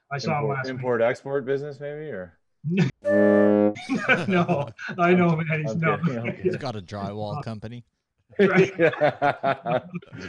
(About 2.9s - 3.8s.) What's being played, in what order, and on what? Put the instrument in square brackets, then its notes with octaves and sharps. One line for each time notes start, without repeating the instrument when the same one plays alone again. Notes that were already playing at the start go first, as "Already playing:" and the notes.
[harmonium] G#2 [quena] D5